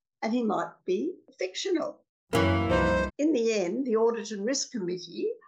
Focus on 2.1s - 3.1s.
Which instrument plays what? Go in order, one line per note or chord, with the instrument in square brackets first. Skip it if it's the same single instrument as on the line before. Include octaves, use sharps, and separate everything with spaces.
[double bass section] F#2 [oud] E3 A#3 [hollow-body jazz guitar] C#4 C#5
[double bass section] C2 [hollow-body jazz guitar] F3 D#4 B4 [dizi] C5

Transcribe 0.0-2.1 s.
and he might be fictional.